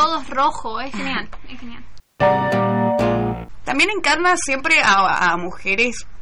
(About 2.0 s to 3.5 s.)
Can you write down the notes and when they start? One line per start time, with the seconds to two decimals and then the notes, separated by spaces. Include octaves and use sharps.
2.20 G#1 C3 G3 D5 F#5 A#5
2.52 A#2 G3 A#3
2.99 A#1 A#2 G#3 F4